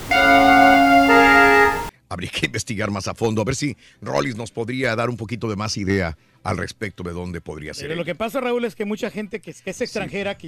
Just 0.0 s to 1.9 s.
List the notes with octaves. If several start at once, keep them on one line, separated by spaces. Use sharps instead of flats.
A2 C#4 F5 F#5
G#4 A#4 A5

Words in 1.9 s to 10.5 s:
habría que investigar más a fondo, a ver si Rollis nos podría dar un poquito de más idea al respecto de dónde podría ser. Pero lo que pasa, Raúl, es que mucha gente que es, que es extranjera, que